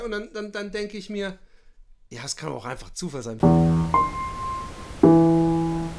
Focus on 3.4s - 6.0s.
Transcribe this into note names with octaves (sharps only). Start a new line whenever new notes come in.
E2
C6
E3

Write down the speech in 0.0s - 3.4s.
Und dann, dann, dann denke ich mir, ja, es kann auch einfach Zufall sein.